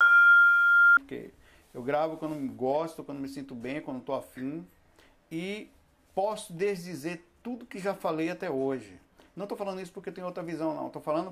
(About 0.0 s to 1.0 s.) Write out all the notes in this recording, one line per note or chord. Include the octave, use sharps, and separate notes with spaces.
F6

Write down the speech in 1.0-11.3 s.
porque eu gravo quando gosto, quando me sinto bem, quando estou afim. E posso desdizer tudo que já falei até hoje. Não estou falando isso porque eu tenho outra visão, não. Estou falando